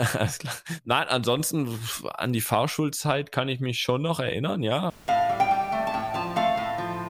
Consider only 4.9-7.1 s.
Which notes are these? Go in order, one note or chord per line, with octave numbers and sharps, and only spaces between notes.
A2 F5
G3
G5
G3
A3
A5
A2 G5
F3 A5
A3 F5
A2
F3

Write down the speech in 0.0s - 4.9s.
alles klar. Nein, ansonsten an die Fahrschulzeit kann ich mich schon noch erinnern, ja.